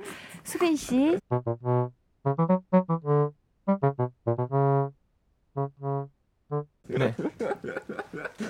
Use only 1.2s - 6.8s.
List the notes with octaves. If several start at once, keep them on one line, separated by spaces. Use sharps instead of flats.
B2
A#2
B2
C#3
E3
F#3
F#3
E3
D3
G3
C#3
B2
A#2
B2
C#3
C#3
C#3
D3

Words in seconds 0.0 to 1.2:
수빈 씨.